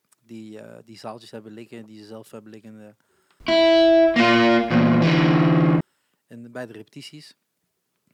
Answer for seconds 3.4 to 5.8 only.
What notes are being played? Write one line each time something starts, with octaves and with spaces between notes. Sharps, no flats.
E4
A#3 F4
E2 A#2
D3 E3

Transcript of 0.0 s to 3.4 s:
Die, eh, die zaaltjes hebben liggen, die ze zelf hebben liggen in de-